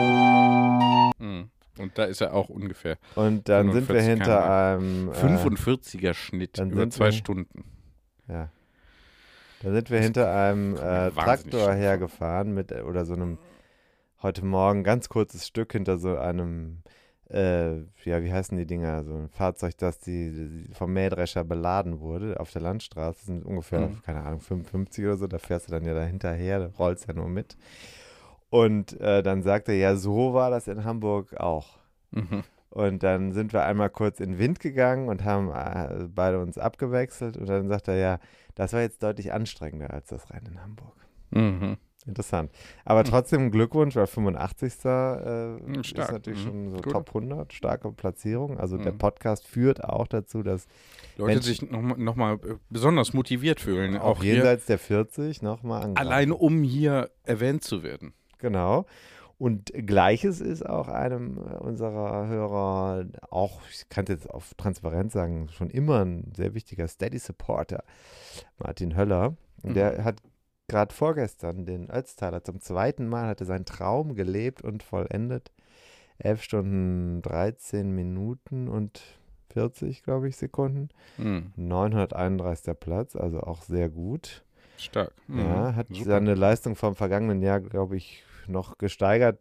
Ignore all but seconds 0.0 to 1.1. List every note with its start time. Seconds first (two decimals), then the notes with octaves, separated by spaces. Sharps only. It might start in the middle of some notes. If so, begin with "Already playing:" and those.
Already playing: B2 G5
0.80 A#5
0.92 A5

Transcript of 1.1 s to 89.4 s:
Mhm. Und da ist er auch ungefähr Und dann sind wir 45, hinter einem. Äh, 45er Schnitt dann über zwei wir- Stunden. Ja. Da sind wir hinter einem äh, Traktor hergefahren mit äh, oder so einem heute Morgen ganz kurzes Stück hinter so einem äh, ja, wie heißen die Dinger? So ein Fahrzeug, das die, die vom Mähdrescher beladen wurde auf der Landstraße. Das sind ungefähr, Mhm. keine Ahnung, 55 oder so. Da fährst du dann ja da hinterher, rollst ja nur mit. Und äh, dann sagte er, ja, so war das in Hamburg auch. Mhm. Und dann sind wir einmal kurz in den Wind gegangen und haben äh, beide uns abgewechselt. Und dann sagt er, ja, das war jetzt deutlich anstrengender als das Rennen in Hamburg. Mhm. Interessant. Aber trotzdem Glückwunsch, weil 85. Äh, Mhm, ist natürlich Mhm. schon so Gut. Top 100, starke Platzierung. Also der Mhm. Podcast führt auch dazu, dass Leute Mensch- sich nochmal noch mal äh, besonders motiviert fühlen, auch auch jenseits der 40 nochmal alleine um hier erwähnt zu werden. Genau. Und gleiches ist auch einem unserer Hörer, auch, ich kann es jetzt auf Transparenz sagen, schon immer ein sehr wichtiger Steady-Supporter, Martin Höller. Der hat gerade vorgestern den Ötztaler zum zweiten Mal, hatte seinen Traum gelebt und vollendet. 11 Stunden 13 Minuten und 40, glaube ich, Sekunden. Mhm. 931. Platz, also auch sehr gut. Stark. Mhm. Ja, hat Super. seine Leistung vom vergangenen Jahr, glaube ich, noch gesteigert.